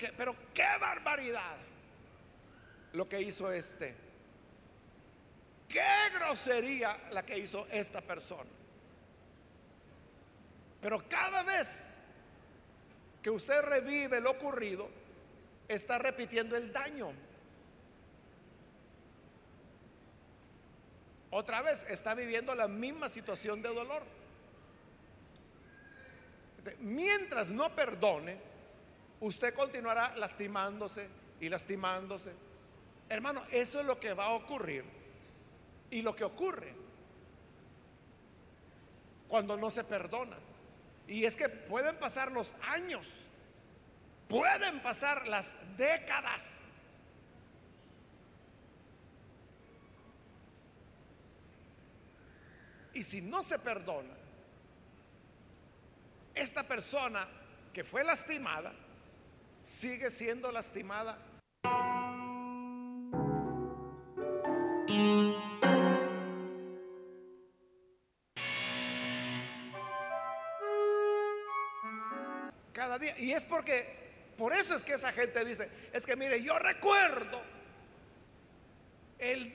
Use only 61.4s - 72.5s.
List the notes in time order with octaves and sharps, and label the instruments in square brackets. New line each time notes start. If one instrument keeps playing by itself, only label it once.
[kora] B3
[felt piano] C#2 D#3 B3
F#4
F#4 A4 D5
D#4 F4 A5
[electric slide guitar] G#3
[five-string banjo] F#3 C4 C5
[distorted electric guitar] B2 C#5
[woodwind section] D5 G5 C6
E5
G#4
C#6
A3
B3 C4 D4 F#4 G#4 C#5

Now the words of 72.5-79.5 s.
cada día. Y es porque, por eso es que esa gente dice, es que mire, yo recuerdo el